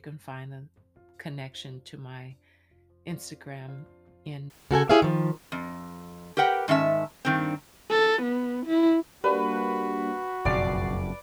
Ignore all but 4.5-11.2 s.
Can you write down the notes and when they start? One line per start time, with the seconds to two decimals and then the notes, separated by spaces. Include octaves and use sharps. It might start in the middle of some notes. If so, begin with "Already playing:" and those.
4.71 C#3 F#4 A4 G#5
4.89 E4 G4 G#4 C#5 E5 F5
5.02 D#3 F3
5.52 F2
6.37 G4 A#4 B4 F#5 G5
6.68 G#2 D#3 C#4 E5 A5
7.25 G2 D#3 C4
7.91 A4
8.22 B3
8.66 E4
9.24 G3 A#3 D4 F#4 B4
10.45 F#1 B1 F2 D5 D6 C7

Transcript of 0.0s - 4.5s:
can find the connection to my Instagram in